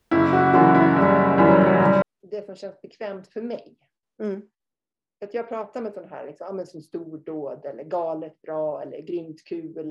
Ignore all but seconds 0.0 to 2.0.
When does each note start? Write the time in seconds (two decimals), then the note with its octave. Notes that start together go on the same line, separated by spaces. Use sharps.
0.11 F#1 E4
0.33 F#4
0.54 F#2 E3 F#4
0.75 E4
0.96 F#1 G3
1.38 F#2 E3 G3
1.48 F#3
1.66 F#3
1.80 G3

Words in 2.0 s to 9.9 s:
det som känns bekvämt för mig. Mm. Att jag pratar med sådana här, liksom, som stordåd eller galet bra eller grymt kul